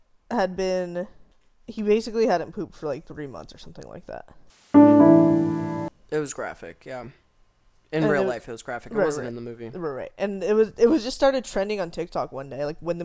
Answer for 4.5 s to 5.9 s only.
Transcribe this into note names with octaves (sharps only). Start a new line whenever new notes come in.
A2 D4
E3 E4